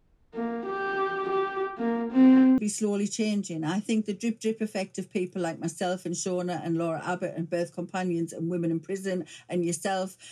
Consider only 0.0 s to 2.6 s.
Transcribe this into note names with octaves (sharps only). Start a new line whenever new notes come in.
A#3
G4
G4
A#3
C4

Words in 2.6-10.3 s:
be slowly changing. I think the drip drip effect of people like myself and Shona and Laura Abbott and Birth Companions and Women in Prison and yourself,